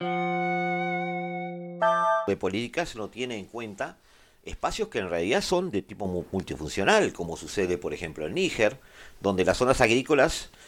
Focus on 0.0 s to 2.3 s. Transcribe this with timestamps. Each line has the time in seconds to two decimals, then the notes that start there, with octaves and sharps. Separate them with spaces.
0.01 F3 F#5
1.82 E5 A5 D6 G6